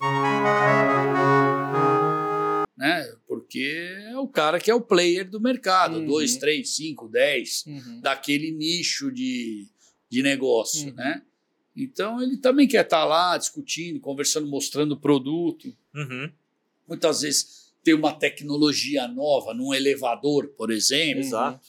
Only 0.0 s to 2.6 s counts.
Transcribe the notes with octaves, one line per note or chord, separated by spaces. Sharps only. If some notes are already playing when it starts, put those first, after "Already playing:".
C#3 A#5 C#6
C#6
G#5 B5
G#3
D#5 F#5
C#3 D#5
C#5 E5
C#3 G#4
F#4
C#3 F#4
C#3
D#3 G#4
D#3
D#3